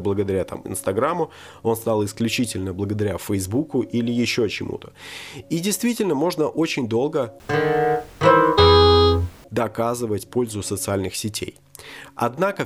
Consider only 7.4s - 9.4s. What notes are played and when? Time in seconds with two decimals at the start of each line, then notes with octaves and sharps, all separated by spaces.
7.49 D3 D#3
8.21 D#3 E3 C5
8.58 F2 E3 C4 G#4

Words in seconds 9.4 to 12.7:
доказывать пользу социальных сетей. Однако